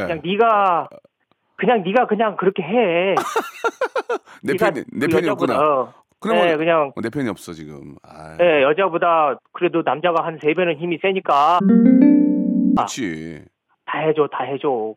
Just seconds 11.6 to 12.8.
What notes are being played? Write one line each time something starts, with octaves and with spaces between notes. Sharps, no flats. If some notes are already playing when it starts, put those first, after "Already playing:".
Already playing: F#3 G3
A#3
C4
D4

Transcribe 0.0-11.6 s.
그냥 네가 그냥 네가 그냥 그렇게 해. 내 편이 내그 편이 없구나. 어, 그러면 예, 그냥 어, 내 편이 없어 지금. 아 예, 여자보다 그래도 남자가 한 세 배는 힘이 세니까.